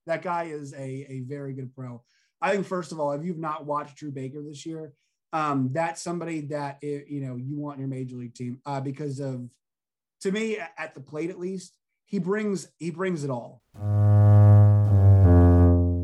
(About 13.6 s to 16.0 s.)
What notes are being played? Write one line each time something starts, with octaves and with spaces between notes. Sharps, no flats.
G#2
G2
F2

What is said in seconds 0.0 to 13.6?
That guy is a a very good pro. I think first of all, if you've not watched Dru Baker this year, um, that's somebody that you know you want in your major league team uh, because of to me at the plate at least he brings he brings it all.